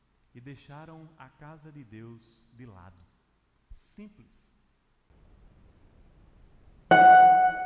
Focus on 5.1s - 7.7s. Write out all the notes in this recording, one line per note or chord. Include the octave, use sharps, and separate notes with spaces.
F#5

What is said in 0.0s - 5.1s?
e deixaram a casa de Deus de lado. Simples.